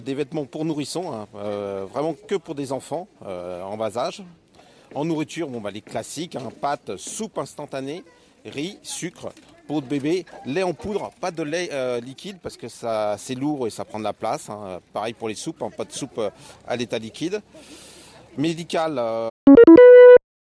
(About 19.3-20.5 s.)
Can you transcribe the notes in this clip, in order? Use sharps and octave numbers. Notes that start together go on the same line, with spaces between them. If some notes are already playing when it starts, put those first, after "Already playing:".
C#4
A#4
E4
B4